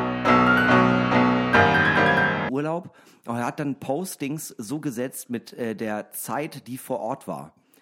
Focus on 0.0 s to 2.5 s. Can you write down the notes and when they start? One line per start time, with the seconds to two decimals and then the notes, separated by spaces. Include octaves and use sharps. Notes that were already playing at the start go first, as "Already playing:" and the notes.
Already playing: B1 B2 F#3 D#6
0.25 B1 B2 F#3 E6
0.46 F6
0.57 F#6
0.68 B1 B2 F#3
1.11 B1 B2 F#3
1.53 G#1 F#2 D#3 G3 A#3 G6
1.74 G6
1.85 G#6
1.95 G#1 F#2 D#3 G3 A#3 G6
2.06 G#6
2.17 G6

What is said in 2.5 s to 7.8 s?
Urlaub. Und hat dann Postings so gesetzt mit äh, der Zeit, die vor Ort war.